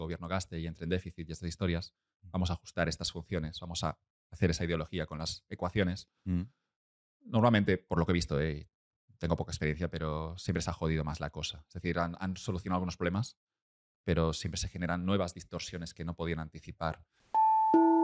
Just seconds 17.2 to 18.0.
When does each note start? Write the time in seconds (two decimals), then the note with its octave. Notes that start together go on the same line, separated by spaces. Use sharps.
17.34 A5
17.74 E4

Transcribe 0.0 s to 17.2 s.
gobierno gaste y entre en déficit y estas historias, vamos a ajustar estas funciones, vamos a hacer esa ideología con las ecuaciones. Mm. Normalmente, por lo que he visto, eh, tengo poca experiencia, pero siempre se ha jodido más la cosa. Es decir, han, han solucionado algunos problemas, pero siempre se generan nuevas distorsiones que no podían anticipar.